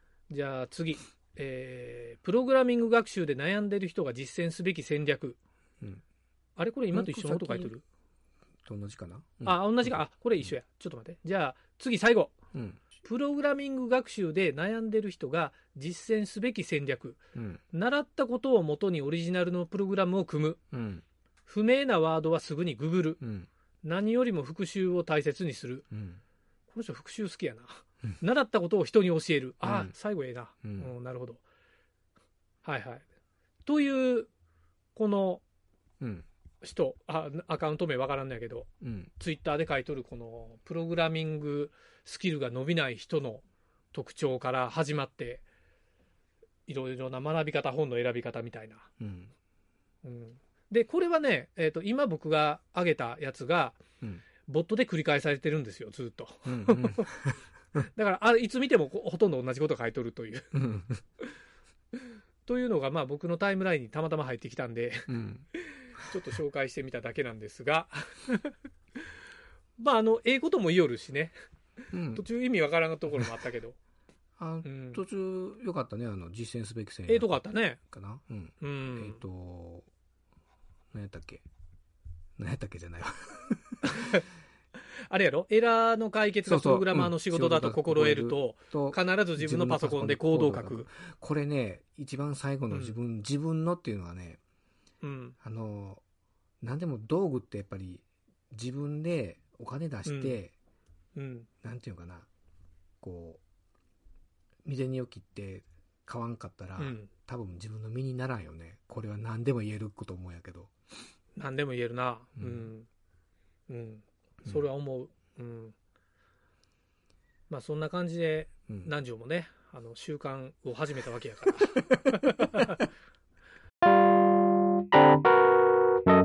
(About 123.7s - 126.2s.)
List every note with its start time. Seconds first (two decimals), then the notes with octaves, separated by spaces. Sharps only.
123.82 G3 F4
124.92 D3 C4 D4 G4 A#5 B5
125.25 F#4 A#4 B4
126.06 F#2 A4 D#5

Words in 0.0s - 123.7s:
じゃあ次。えー、プログラミング学習で悩んでる人が実践すべき戦略。うん。あれこれ今と一緒のこと書いてる、と同じかな？うんあ、同じか。あ、これ一緒や。ちょっと待って。じゃあ、次最後。うん。プログラミング学習で悩んでる人が実践すべき戦略。うん。習ったことをもとにオリジナルのプログラムを組む。うん。不明なワードはすぐにググる。うん。何よりも復習を大切にする。うん。この人復習好きやな。習ったことを人に教える。ああ、うん最後ええな、ううんん。なるほど。はいはい。という、このうん。人、あアカウント名わからんのやけど、うん。ツイッターで書いとるこのプログラミングスキルが伸びない人の特徴から始まって、いろいろな学び方、本の選び方みたいな。うん。うん、で、これはね、えっ、と、今僕が挙げたやつが、うん。ボットで繰り返されてるんですよ、ずっと。うん。だから、あいつ見てもこほとんど同じこと書いとるという。うん。というのが、まあ僕のタイムラインにたまたま入ってきたんで、うん。ちょっと紹介してみただけなんですが、まああの、英語とも言いよるしね、うん途。中意味わからんところもあったけど、あん途中、よかったね、あの、実践すべき戦ええとこあったね？かな？うん。うえっん。と、何やったっけ？何やったっけじゃないわ。あれやろ？エラーの解決がプログラマーの仕事だと心得ると、と必ず自分のパソコンでコードを書く。。これね、一番最後の自分、自分のっていうのはね、うん。あの、何でも道具ってやっぱり自分でお金出して、うん。なんていうのかな、こう、未然にを切って買わんかったら、うん多分自分の身にならんよね。これは何でも言えること思うんやけど。何でも言えるな。ううんん。うん。それは思う。うん。まあそんな感じで、うん何条もね、あの、習慣を始めたわけやから。